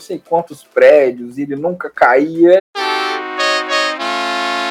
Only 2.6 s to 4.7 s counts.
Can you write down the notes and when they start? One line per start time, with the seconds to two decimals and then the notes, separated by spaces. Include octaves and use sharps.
2.76 C4 D#4 F#4 G4 A4
3.37 C#5 D#5
3.68 C#5 D#5
3.99 A3 C#4 F4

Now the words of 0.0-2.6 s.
sei quantos prédios e ele nunca caía.